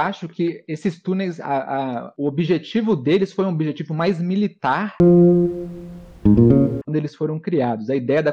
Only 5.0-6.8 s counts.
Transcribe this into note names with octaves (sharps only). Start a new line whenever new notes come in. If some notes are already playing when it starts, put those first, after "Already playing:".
Already playing: F3
G#2
A#2
C#3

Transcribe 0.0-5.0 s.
acho que esses túneis, a, a, o objetivo objetivo deles foi um objetivo mais militar